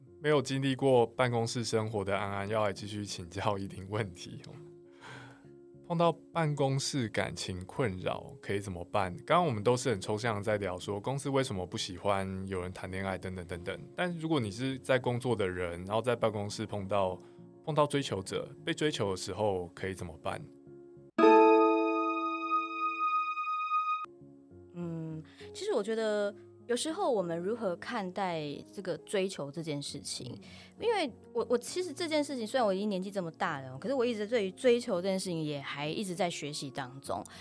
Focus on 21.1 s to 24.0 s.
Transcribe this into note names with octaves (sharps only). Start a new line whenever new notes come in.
E4 A4 D#6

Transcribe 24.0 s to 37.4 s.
嗯，其实我觉得有时候我们如何看待这个追求这件事情，因为我我其实这件事情虽然我已经年纪这么大了，可是我一直对于追求这件事情也还一直在学习当中。